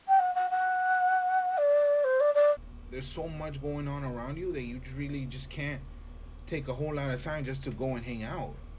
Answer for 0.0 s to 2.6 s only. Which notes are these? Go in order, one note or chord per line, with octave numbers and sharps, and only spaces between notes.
G5
F#5
F#5
F#5
D5
C5
D5
D5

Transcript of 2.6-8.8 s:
there's so much going on around you that you really just can't take a whole lot of time just to go and hang out.